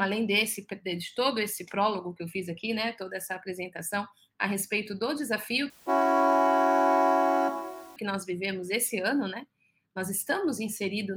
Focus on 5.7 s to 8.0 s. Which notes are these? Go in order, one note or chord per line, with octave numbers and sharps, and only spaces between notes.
C#4 E4 F#4